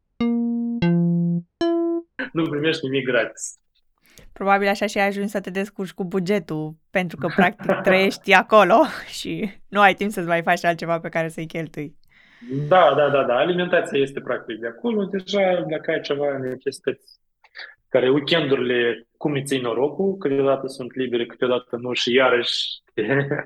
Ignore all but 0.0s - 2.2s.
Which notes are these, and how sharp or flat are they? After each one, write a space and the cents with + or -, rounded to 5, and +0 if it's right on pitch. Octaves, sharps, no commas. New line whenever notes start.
A#3 +15
F3 -30
E4 +40